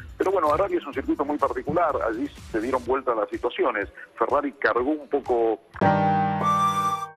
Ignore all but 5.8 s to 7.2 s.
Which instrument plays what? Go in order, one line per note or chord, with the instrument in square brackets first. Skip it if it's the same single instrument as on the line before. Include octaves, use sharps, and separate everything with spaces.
[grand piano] G2 D#3 [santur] A#4 D5 G5
[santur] C#6 [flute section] D6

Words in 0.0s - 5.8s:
Pero bueno, Arabia es un circuito muy particular, allí se dieron vuelta las situaciones. Ferrari cargó un poco,